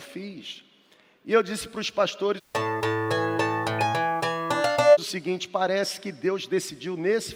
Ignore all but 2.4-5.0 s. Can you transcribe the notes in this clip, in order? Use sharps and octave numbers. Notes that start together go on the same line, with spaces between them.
A2 A5
A2 A5
E3 G#5
A2 A5
A2
G#5
E3
E3 G#5
D4
F5
D4